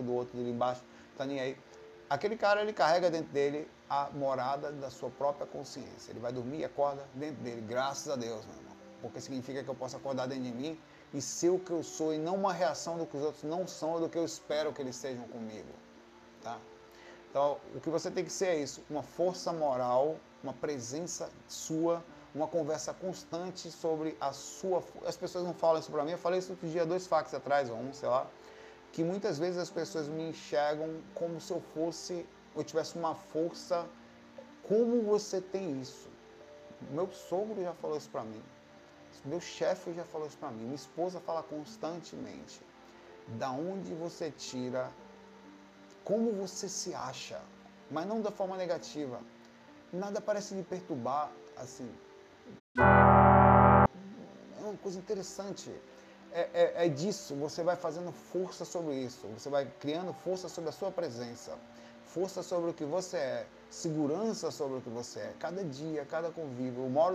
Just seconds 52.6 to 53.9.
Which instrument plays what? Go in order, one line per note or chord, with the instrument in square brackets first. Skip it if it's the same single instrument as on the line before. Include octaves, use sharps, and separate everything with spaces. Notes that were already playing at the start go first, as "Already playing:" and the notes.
[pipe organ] E2 B2 G3 B4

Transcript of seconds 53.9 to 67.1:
É uma coisa interessante. É, é, é, disso, você vai fazendo força sobre isso, você vai criando força sobre a sua presença, força sobre o que você é, segurança sobre o que você é. Cada dia, cada convívio, eu moro